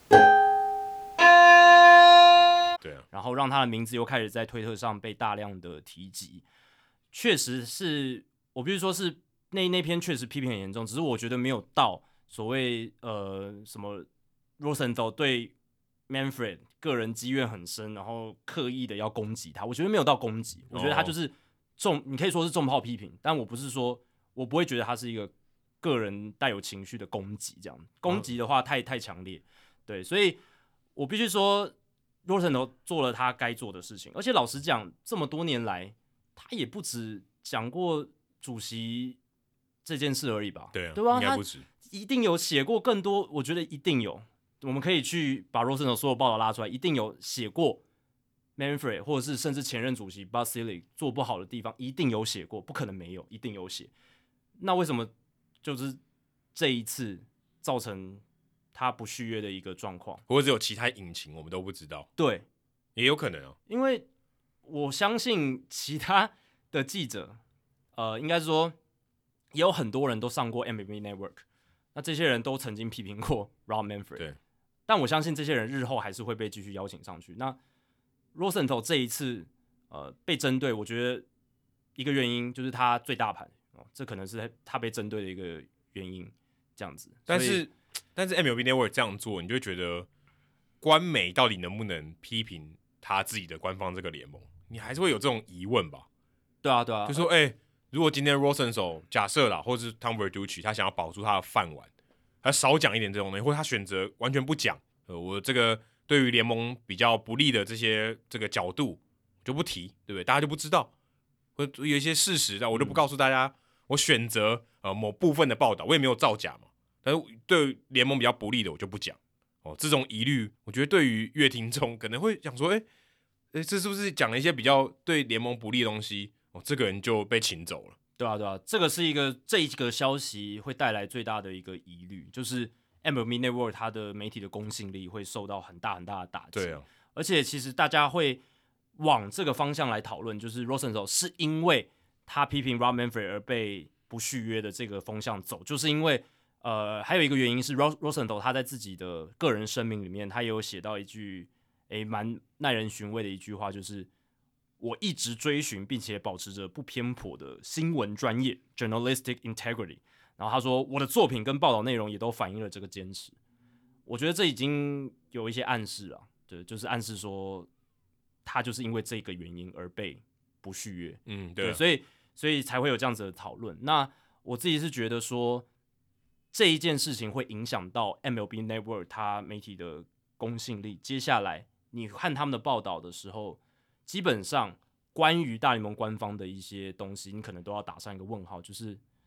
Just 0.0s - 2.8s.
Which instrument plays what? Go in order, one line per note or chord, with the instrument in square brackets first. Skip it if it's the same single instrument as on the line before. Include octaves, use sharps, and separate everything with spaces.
[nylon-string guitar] G#4 G5
[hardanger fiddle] F4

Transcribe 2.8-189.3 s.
对啊，然后让他的名字又开始在推特上被大量的提及。确实是我必须说是那那篇确实批评很严重，只是我觉得没有到所谓呃什么 Rosenthal 对 Manfred 个人积怨很深，然后刻意的要攻击他。我觉得没有到攻击，我觉得他就是。重，你可以说是重炮批评，但我不是说，我不会觉得他是一个个人带有情绪的攻击，这样攻击的话太太强烈，对，所以我必须说，Rosenthal 做了他该做的事情，而且老实讲，这么多年来，他也不止讲过主席这件事而已吧？对啊，对吧？他一定有写过更多，我觉得一定有，我们可以去把 Rosenthal 所有报道拉出来，一定有写过。Manfred 或者是甚至前任主席 Bud Selig 做不好的地方，一定有写过，不可能没有，一定有写。那为什么就是这一次造成他不续约的一个状况？或者有其他隐情，我们都不知道。对，也有可能哦。因为我相信其他的记者，呃，应该是说 也有很多人都上过 MLB Network，那这些人都曾经批评过 Rob Manfred。对，但我相信这些人日后还是会被继续邀请上去。那 Rosenthal 这一次，呃，被针对，我觉得一个原因就是他最大盘哦，这可能是他被针对的一个原因，这样子。但是，但是 MLB Network 这样做，你就会觉得 官媒到底能不能批评他自己的官方这个联盟？你还是会有这种疑问吧？对啊，对啊，就说，哎、欸，如果今天 Rosenthal 假设啦，或者是 Tom Verducci 他想要保住他的饭碗，他少讲一点这种东西，或者他选择完全不讲，呃，我这个。对于联盟比较不利的这些这个角度就不提，对不对？大家就不知道，或有一些事实，我就不告诉大家。嗯、我选择呃某部分的报道，我也没有造假嘛。但是对于联盟比较不利的，我就不讲。哦，这种疑虑，我觉得对于乐听众可能会想说，哎，哎，这是不是讲了一些比较对联盟不利的东西？哦，这个人就被请走了。对啊，对啊，这个是一个这一个消息会带来最大的一个疑虑，就是。MLB Network 它的媒体的公信力会受到很大很大的打击。对啊，而且其实大家会 往这个方向来讨论，就是 Rosenthal 是因为 他批评 Rob Manfred 而被不续约的这个风向走，就是因为 呃还有一个原因是 Rosenthal 他在自己的个人声明里面，他也有写到一句 诶蛮耐人寻味的一句话，就是。我一直追寻并且保持着不偏颇的新闻专业 （journalistic integrity）。然后他说，我的作品跟报道内容也都反映了这个坚持。我觉得这已经有一些暗示了，对，就是暗示说他就是因为这个原因而被不续约。嗯，对，对，所以所以才会有这样子的讨论。那我自己是觉得说 这一件事情会影响到 MLB Network 它媒体的 公信力。接下来你看他们的报道的时候。基本上，关于大联盟官方的一些东西，你可能都要打上一个问号，就是